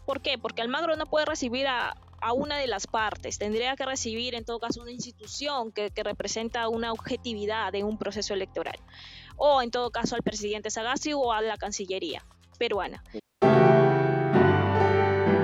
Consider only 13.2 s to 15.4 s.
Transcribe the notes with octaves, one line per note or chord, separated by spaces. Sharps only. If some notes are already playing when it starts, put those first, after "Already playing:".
C#3 E3 A3 G4
F#4
G4
G2 D3 G3 D4 F#4
A4
G4
E3 G3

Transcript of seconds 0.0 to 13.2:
¿Por qué? Porque Almagro no puede recibir a, a una de las partes, tendría que recibir en todo caso una institución que, que, representa una objetividad en un proceso electoral, o en todo caso al presidente Sagasti o a la Cancillería peruana,